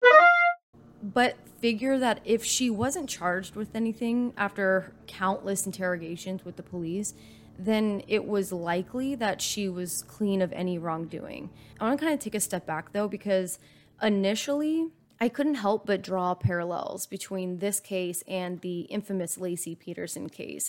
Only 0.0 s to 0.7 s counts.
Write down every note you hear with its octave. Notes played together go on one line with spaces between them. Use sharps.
B4
D#5
F5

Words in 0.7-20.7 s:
but figure that if she wasn't charged with anything after countless interrogations with the police, then it was likely that she was clean of any wrongdoing. I want to kind of take a step back though, because initially I couldn't help but draw parallels between this case and the infamous Laci Peterson case,